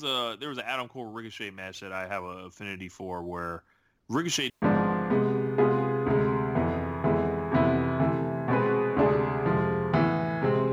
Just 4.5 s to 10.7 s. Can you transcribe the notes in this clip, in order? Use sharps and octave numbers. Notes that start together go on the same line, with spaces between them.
G#1 G#2 F3 B3 D4
C3 G#3 B3
C3 G#3 B3 F4 G#4
D2 C3 G#3
F2 E3 B3
F2 E3 G#3 B3
F2 C3 E3 B3 E4
C3 E3 A3
B2 G#3 C4 G#4 B4
D2 C3 G#3 D4 G#4
F2 C3 F3 G#3
A2 E3 B3
C3 G#3 C4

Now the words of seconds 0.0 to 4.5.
a there was an Adam Cole Ricochet match that I have an affinity for where Ricochet